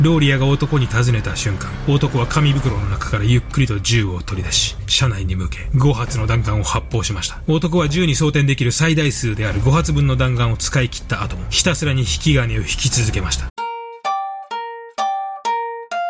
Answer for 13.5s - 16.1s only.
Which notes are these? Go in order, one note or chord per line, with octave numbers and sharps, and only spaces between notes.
A#4
D5 G5 D6
A#4
D5 G5 D6
A#4
F5